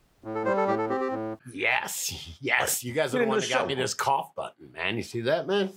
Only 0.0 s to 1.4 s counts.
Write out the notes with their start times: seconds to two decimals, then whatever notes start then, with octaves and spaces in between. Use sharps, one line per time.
0.24 A2
0.35 A4
0.45 G3 C5
0.57 A4
0.67 A2 G4
0.78 A4
0.89 C4 G4
1.00 G4
1.11 A2